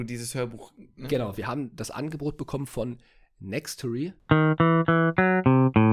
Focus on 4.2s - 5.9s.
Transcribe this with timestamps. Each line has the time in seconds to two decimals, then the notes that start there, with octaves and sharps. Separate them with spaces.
4.31 D#3
4.60 E3
4.88 E3
5.18 F#3
5.46 C3
5.76 A2